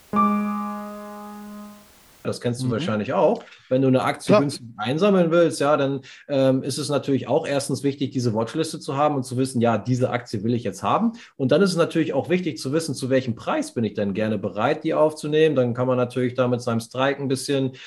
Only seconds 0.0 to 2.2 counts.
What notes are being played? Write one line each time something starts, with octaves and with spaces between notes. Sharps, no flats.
G#3 D6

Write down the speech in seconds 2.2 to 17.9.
Das kennst du mhm. wahrscheinlich auch. Wenn du eine Aktie günstig einsammeln willst, ja, dann ähm, ist es natürlich auch erstens wichtig, diese Watchliste zu haben und zu wissen, ja, diese Aktie will ich jetzt haben. Und dann ist es natürlich auch wichtig zu wissen, zu welchem Preis bin ich denn gerne bereit, die aufzunehmen. Dann kann man natürlich da mit seinem Strike ein bisschen